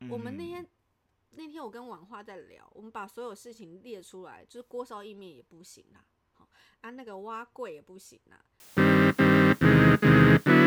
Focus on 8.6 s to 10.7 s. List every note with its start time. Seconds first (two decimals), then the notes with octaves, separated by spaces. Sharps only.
8.77 G2 D#3 G3 C4
9.19 G2 D#3 G3 C4
9.61 E2 C3 D#3 G#3
10.02 E2 C3 D#3 G#3
10.46 D3 F#3 B3 E4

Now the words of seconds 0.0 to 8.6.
我们那天那天我跟婉花在聊，我们把所有事情列出来，就是锅烧意面也不行啦，好啊那个蛙桂也不行啦。